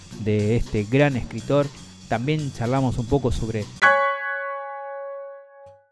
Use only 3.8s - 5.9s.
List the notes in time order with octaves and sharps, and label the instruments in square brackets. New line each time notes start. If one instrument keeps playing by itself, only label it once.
[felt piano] C#5 G#5 C#6 F#6 G#6 B6